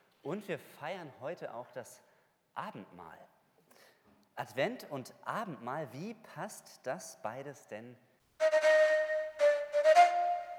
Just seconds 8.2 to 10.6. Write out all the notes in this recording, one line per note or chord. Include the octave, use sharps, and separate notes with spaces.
D#5
D#5
D#5
D5
D5
D#5
F5